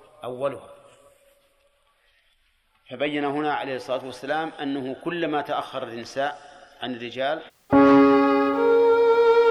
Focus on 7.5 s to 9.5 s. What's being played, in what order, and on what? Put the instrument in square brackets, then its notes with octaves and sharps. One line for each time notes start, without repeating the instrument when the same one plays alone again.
[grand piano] C#4 [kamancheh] G#4
[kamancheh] A#4